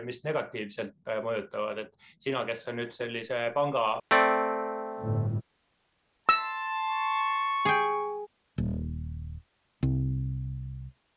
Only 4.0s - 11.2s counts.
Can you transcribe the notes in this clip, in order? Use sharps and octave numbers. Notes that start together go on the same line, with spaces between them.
A3 C4 D5
G1 A2
A5 C6 E6
C#6
G#4 G5
D#1
C2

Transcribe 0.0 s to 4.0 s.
mis negatiivselt äh, mõjutavad, et sina, kes sa nüüd sellise panga,